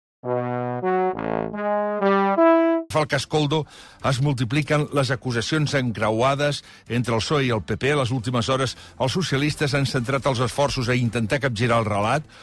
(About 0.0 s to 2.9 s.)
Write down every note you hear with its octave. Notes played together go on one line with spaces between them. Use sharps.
B2
F#3
A1
G#3
G3
E4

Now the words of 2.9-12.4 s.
fa al cas Coldo, es multipliquen les acusacions encreuades entre el PSOE i el PP. A les últimes hores, els socialistes han centrat els esforços a intentar capgirar el relat.